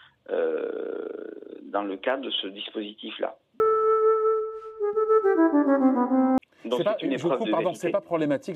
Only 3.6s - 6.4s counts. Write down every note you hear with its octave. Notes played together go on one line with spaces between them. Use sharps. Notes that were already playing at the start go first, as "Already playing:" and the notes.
Already playing: A4
G#4
A4
A4
G4
E4
D4
C#4
C4
B3
C4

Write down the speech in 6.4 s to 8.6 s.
C'est pas, je pardon, c'est pas problématique.